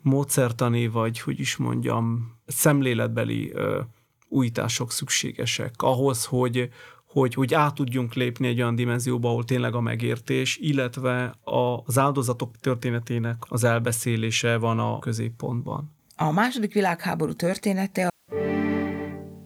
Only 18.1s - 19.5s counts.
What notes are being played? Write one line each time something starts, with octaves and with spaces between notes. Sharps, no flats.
F#2 D3 A3 D4 G4 A4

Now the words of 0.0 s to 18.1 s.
módszertani, vagy hogy is mondjam, szemléletbeli újítások szükségesek ahhoz, hogy, hogy, hogy át tudjunk lépni egy olyan dimenzióba, ahol tényleg a megértés, illetve az áldozatok történetének az elbeszélése van a középpontban. A második világháború története